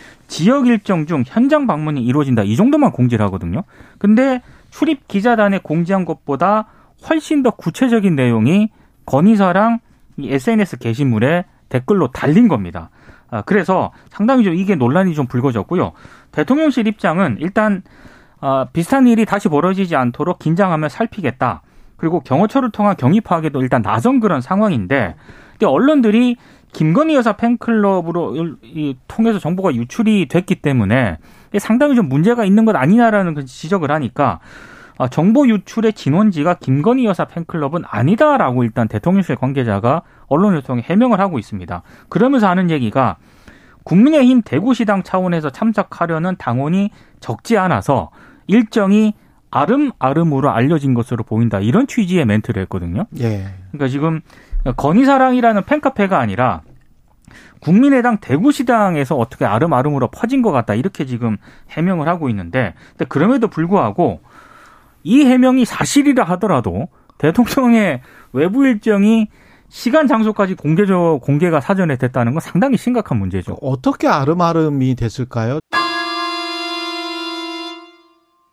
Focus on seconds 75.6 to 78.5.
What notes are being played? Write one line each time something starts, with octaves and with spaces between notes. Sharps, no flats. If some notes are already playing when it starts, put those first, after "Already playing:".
E4 F4 F5 C6 D6 G#6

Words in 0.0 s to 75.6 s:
지역 일정 중 현장 방문이 이루어진다 이 정도만 공지를 하거든요. 근데 출입 기자단에 공지한 것보다 훨씬 더 구체적인 내용이 건의사랑 이 SNS 게시물에 댓글로 달린 겁니다. 아, 그래서 상당히 좀 이게 논란이 좀 불거졌고요. 대통령실 입장은 일단 아, 비슷한 일이 다시 벌어지지 않도록 긴장하며 살피겠다. 그리고 경호처를 통한 경위 파악에도 일단 나선 그런 상황인데, 근데 언론들이 김건희 여사 팬클럽으로 이, 통해서 정보가 유출이 됐기 때문에 상당히 좀 문제가 있는 것 아니냐라는 그 지적을 하니까 아, 정보 유출의 진원지가 김건희 여사 팬클럽은 아니다라고 일단 대통령실 관계자가 언론을 통해 해명을 하고 있습니다. 그러면서 하는 얘기가 국민의힘 대구시당 차원에서 참석하려는 당원이 적지 않아서 일정이 아름아름으로 알려진 것으로 보인다. 이런 취지의 멘트를 했거든요. 예. 그러니까 지금 건희사랑이라는 팬카페가 아니라 국민의당 대구시당에서 어떻게 아름아름으로 퍼진 것 같다. 이렇게 지금 해명을 하고 있는데, 근데 그럼에도 불구하고 이 해명이 사실이라 하더라도 대통령의 외부 일정이 시간 장소까지 공개적 공개가 사전에 됐다는 건 상당히 심각한 문제죠. 어떻게 아름아름이 됐을까요?